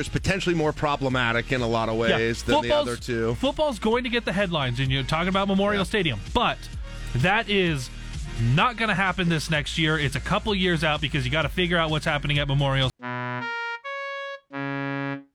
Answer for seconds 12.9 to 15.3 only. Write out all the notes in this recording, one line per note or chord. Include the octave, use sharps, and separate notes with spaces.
B2
A#4
C#5
C#3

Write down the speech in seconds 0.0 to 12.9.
It's potentially more problematic in a lot of ways than the other two. Football's going to get the headlines, and you're talking about Memorial Yeah. Stadium, but that is not going to happen this next year. It's a couple years out because you got to figure out what's happening at Memorial